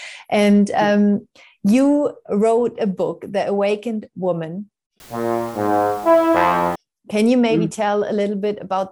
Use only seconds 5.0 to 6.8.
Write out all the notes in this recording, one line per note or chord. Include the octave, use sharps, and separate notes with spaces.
A#2
G#2
E4
F2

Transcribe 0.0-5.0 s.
And um, you wrote a book the awakened woman.